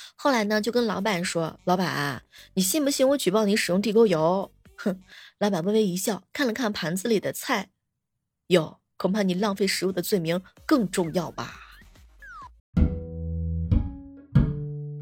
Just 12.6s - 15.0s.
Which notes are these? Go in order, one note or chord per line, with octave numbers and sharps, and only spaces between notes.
E2
C#4
D3